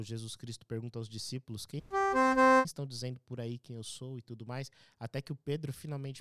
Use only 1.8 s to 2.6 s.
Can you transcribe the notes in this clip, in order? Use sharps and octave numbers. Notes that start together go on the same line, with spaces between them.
G4
C4 C5
C4 C5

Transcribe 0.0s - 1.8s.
Jesus Cristo pergunta aos discípulos quem